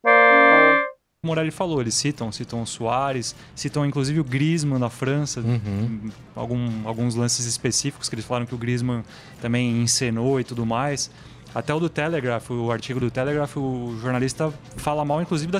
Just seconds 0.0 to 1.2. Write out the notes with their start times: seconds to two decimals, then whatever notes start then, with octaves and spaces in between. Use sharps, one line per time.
0.05 A#3 C5 D5
0.28 C#4
0.50 D#3